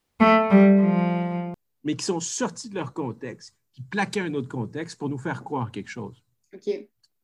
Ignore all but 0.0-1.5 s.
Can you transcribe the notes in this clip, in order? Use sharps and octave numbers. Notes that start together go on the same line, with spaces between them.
A3
G3
F3